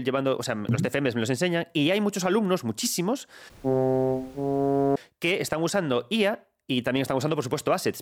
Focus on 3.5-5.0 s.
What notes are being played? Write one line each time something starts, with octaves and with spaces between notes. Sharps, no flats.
C3
C#3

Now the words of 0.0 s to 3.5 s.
llevando, o sea, los TFMs me los enseñan y hay muchos alumnos, muchísimos,